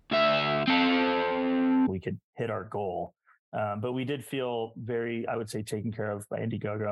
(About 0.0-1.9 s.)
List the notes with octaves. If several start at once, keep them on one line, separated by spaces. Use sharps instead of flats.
D2 E5
C4 A4